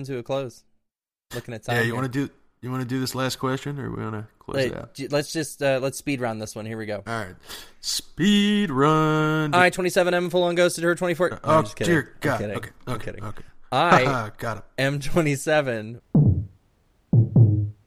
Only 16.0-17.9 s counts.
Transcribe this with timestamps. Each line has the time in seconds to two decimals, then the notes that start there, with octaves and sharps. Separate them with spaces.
16.15 C#3
16.26 F#2
17.13 A2
17.36 A2
17.45 G#2